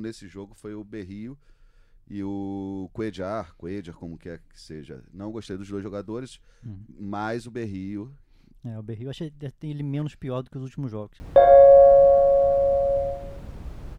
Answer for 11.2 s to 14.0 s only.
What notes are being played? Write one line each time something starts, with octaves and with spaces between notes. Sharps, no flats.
C#5 F5